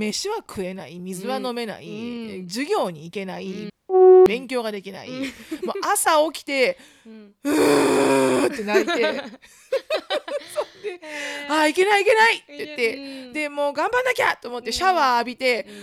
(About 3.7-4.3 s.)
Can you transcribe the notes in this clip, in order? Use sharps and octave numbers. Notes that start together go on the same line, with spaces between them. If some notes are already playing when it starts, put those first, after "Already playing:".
F#4